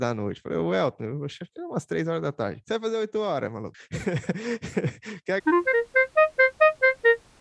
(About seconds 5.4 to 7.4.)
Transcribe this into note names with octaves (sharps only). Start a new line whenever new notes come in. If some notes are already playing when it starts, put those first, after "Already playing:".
D#4
F4
C5
A#4
C5
D#5
C5
D#5
C5
A#4